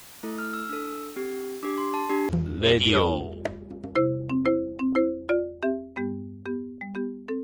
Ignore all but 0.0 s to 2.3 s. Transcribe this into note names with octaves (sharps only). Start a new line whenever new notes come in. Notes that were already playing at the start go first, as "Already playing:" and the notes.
A3 E4 A4
F6
E6
D4 A4 E6
C4 G4
D4 G4 D6
C6
A5
D4 G4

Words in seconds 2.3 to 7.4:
レディオ。